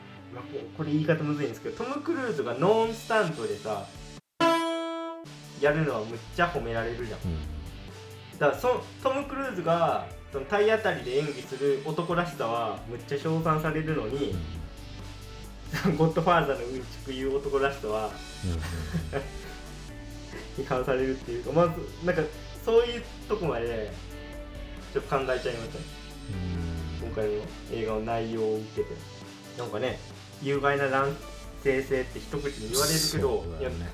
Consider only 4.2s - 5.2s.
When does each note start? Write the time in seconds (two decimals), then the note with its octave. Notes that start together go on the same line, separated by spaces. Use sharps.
4.40 E4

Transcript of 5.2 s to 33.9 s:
やるのはむっちゃ褒められるじゃん。うんだそトム・クルーズがその体当たりで演技する男らしさはむっちゃ称賛されるのに、ゴッドファーザーのうんちく言う男らしさは批判されるっていうかまずなんかそういうとこまでちょっと考えちゃいましたねうん。今回の映画の内容を受けて。なんかね有害な男性性って一口に言われるけど、いや